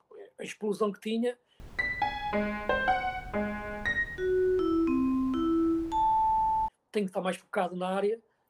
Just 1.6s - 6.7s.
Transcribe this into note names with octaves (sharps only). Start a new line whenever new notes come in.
B6
G#5
G#3
C5
F#5
G#3
A#6
F#4
E4
C4
E4
A5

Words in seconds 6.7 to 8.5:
tem que estar mais focado na área